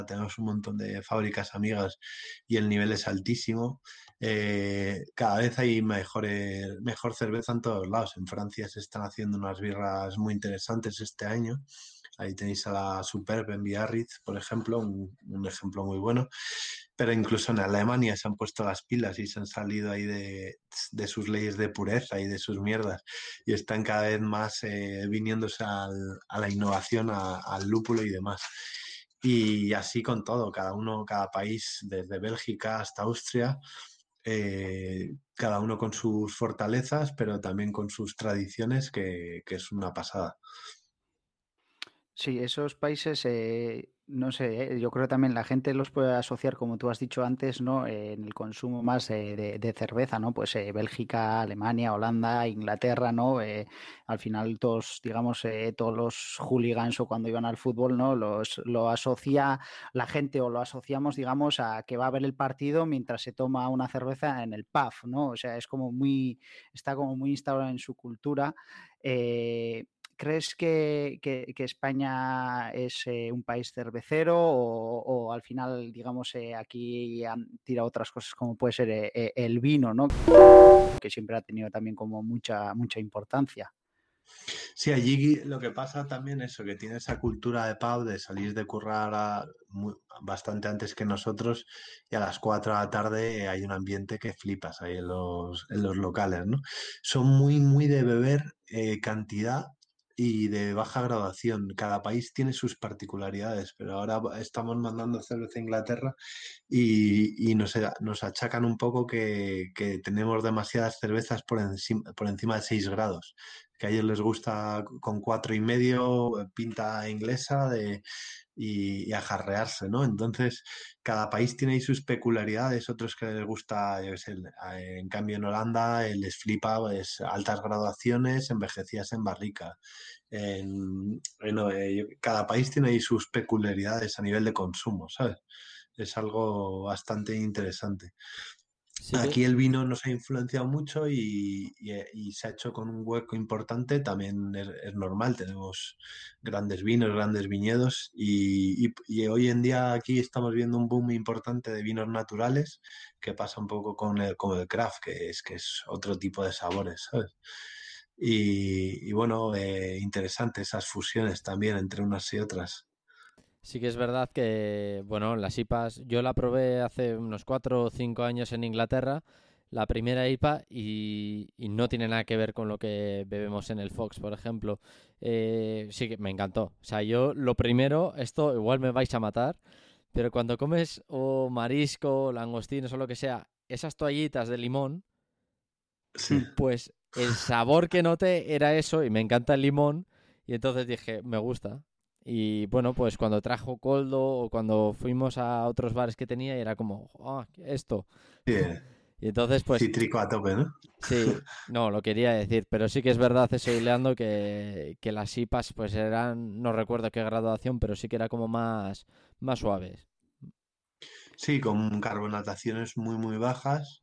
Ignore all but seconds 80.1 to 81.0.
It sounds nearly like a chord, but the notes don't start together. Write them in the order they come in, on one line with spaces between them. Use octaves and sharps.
E4 B4 D5 F#4 G5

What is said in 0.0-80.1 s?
Tenemos un montón de fábricas amigas y el nivel es altísimo. Eh, cada vez hay mejor, cerveza en todos lados. En Francia se están haciendo unas birras muy interesantes este año. Ahí tenéis a la Superb en Biarritz, por ejemplo, un ejemplo muy bueno pero incluso en Alemania se han puesto las pilas y se han salido ahí de, sus leyes de pureza y de sus mierdas y están cada vez más eh, viniéndose al, a la innovación, al lúpulo y demás. Y así con todo, cada uno, cada país, desde Bélgica hasta Austria, eh, cada uno con sus fortalezas, pero también con sus tradiciones, que, que es una pasada. Sí, esos países eh, no sé, ¿eh? yo creo también la gente los puede asociar, como tú has dicho antes, ¿no? en el consumo más de, cerveza, ¿no? Pues eh, Bélgica, Alemania, Holanda, Inglaterra, ¿no? Eh, al final todos, digamos, todos los hooligans o cuando iban al fútbol, ¿no? Los, lo asocia la gente o lo asociamos, digamos, a que va a ver el partido mientras se toma una cerveza en el pub, ¿no? O sea, es como muy, está como muy instaurado en su cultura. ¿Crees que, España es eh, un país cervecero o, al final, digamos, eh, aquí han tirado otras cosas como puede ser eh, el vino, ¿no?